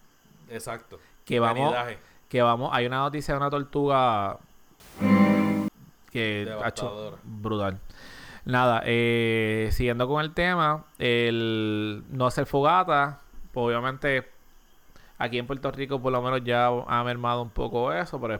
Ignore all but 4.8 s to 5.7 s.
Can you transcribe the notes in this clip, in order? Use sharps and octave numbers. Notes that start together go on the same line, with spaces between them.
G#2 E3 G3 C4